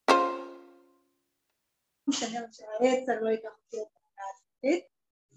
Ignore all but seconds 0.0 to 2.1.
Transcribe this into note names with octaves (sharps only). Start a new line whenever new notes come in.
C#4 F4 C5